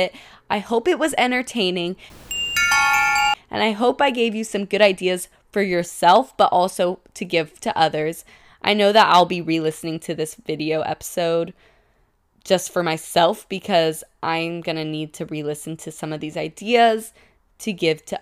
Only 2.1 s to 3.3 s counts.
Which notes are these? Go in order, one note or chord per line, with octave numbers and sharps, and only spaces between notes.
F7
F6 A6 C#7 D#7
G#5 A5 C#6 A6 C#7
D7 E7
G#5 F7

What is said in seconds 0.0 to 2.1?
it. I hope it was entertaining